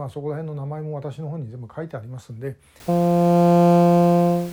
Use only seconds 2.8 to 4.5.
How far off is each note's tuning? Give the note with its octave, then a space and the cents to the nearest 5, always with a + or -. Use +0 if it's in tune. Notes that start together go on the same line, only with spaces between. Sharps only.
F3 -15